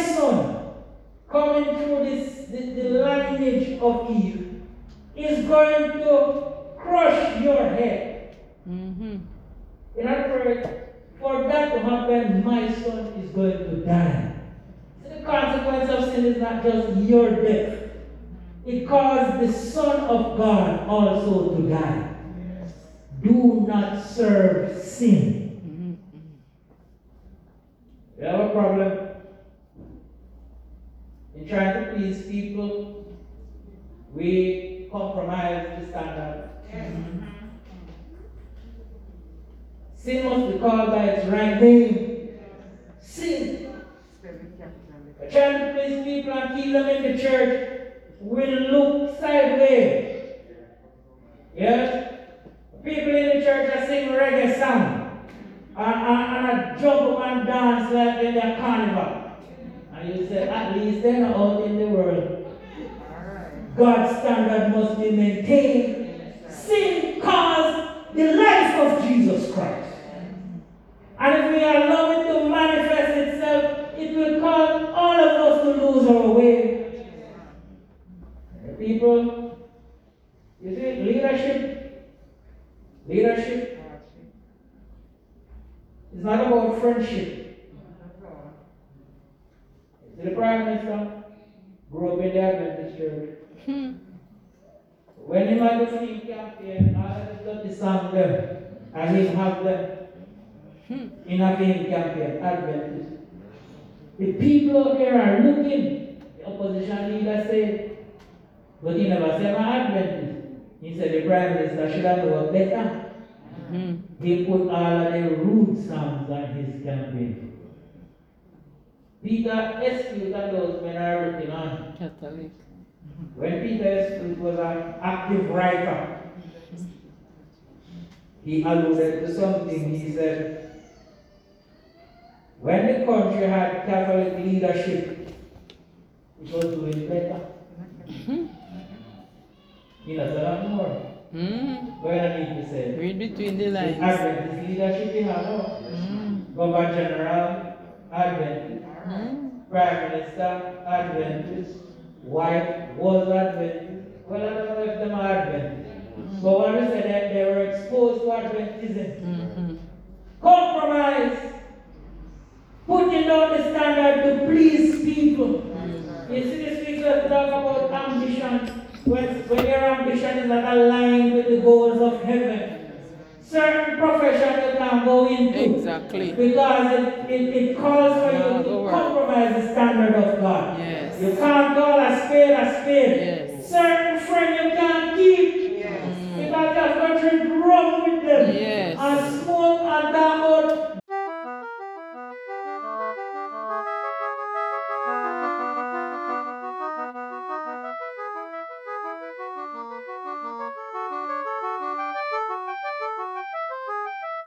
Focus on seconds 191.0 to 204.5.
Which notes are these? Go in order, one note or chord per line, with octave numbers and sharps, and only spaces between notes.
G4
E4
B3
A#4
G4
E4
B3
B4
G4
D4
A3
B4
G4
D4
A3
G#4
E5
C#5
G#4
G#4
E5
C#5
G#4
B3
F4
D4
B3
B3
F4
D4
B3
B3
F#4
D#4
B3
B3
F#4
D#4
B3
E5
B4
G#4
E4
E5
B4
G#4
E4
B4
F#4
D4
A#3
B4
F#4
D4
A#3
C#5
A4
F#4
D4
C#5
A4
F#4
D4
G5
D5
A4
F#4
G5
D5
A4
F#4
G5
E5
C5
G#4
G5
E5